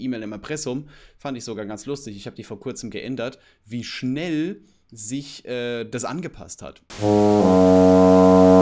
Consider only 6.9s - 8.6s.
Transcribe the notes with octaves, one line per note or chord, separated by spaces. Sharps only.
G#2
F#2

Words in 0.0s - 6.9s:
E-Mail im Impressum. Fand ich sogar ganz lustig. Ich habe die vor kurzem geändert, wie schnell sich äh, das angepasst hat.